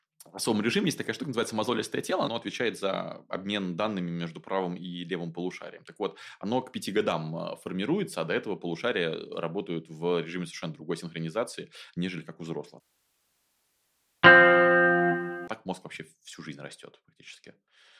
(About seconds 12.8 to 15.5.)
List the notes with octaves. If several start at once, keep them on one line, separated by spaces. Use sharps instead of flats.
F3 C4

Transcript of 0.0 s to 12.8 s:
особом режиме. Есть такая штука, называется мозолистое тело. Оно отвечает за обмен данными между правым и левым полушарием. Так вот, оно к пяти годам э, формируется, а до этого полушария работают в режиме совершенно другой синхронизации, нежели как у взрослого.